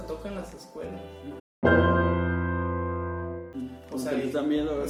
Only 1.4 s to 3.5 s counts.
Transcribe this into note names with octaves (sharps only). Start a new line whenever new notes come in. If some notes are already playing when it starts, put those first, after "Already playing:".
F2 E4 B4 C5 F6 G6